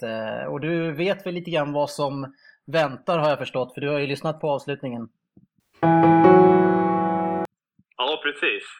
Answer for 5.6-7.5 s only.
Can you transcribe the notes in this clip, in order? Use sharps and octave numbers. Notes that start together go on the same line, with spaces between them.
E3 E4
E3 E4
F#3 F#4